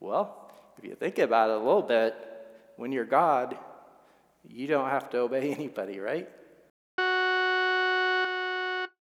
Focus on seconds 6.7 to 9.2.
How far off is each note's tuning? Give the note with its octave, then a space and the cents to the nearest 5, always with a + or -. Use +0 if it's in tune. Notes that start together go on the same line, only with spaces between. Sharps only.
F#4 -5
F#4 -10